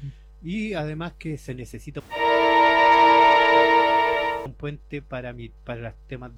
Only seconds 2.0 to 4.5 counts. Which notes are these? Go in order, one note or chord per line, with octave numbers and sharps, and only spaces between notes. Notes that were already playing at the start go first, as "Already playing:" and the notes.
E4 A4 A#4 D5 A#5